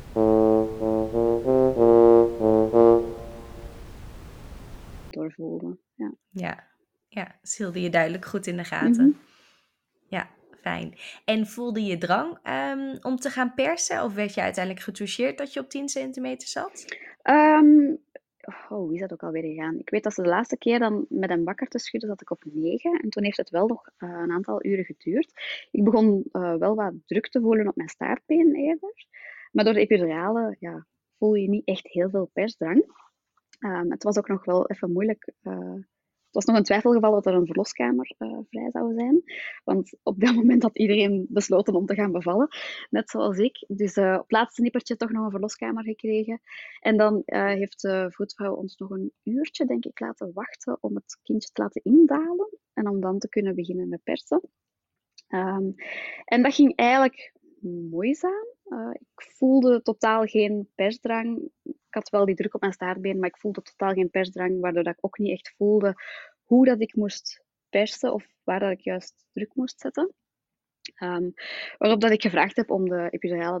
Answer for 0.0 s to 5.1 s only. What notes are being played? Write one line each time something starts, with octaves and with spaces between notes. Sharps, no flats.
A2
A2
A#2
C3
A#2
A2
A#2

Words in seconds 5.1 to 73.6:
door voelde. Ja, ja, ja ze hielden je duidelijk goed in de gaten. Mhm. Ja, fijn. En voelde je drang um, om te gaan persen? Of werd je uiteindelijk getoucheerd dat je op 10 centimeter zat? Um, oh, hoe is dat ook alweer gegaan? Ik weet dat ze de laatste keer dan met een wakker te schudden zat ik op 9. En toen heeft het wel nog uh, een aantal uren geduurd. Ik begon uh, wel wat druk te voelen op mijn staartbeen eerder. Maar door de epidurale ja, voel je niet echt heel veel persdrang. Um, het was ook nog wel even moeilijk uh, het was nog een twijfelgeval dat er een verloskamer uh, vrij zou zijn. Want op dat moment had iedereen besloten om te gaan bevallen, net zoals ik. Dus uh, op laatste nippertje toch nog een verloskamer gekregen. En dan uh, heeft de voetvrouw ons nog een uurtje, denk ik, laten wachten om het kindje te laten indalen. En om dan te kunnen beginnen met persen. Um, en dat ging eigenlijk moeizaam. ik voelde totaal geen persdrang ik had wel die druk op mijn staartbeen, maar ik voelde totaal geen persdrang, waardoor dat ik ook niet echt voelde hoe dat ik moest persen of waar dat ik juist druk moest zetten. Um, waarop dat ik gevraagd heb om de epidurale